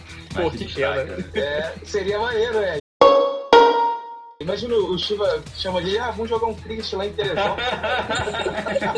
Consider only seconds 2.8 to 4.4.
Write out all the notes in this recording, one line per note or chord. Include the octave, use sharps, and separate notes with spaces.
C#5
A#4